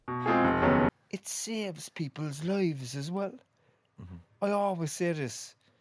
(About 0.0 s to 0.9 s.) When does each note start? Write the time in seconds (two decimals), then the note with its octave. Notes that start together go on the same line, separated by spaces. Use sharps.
0.08 B2
0.26 G#3 C4 F4 G#4
0.44 F1
0.62 D#2 C#3 F#3 B3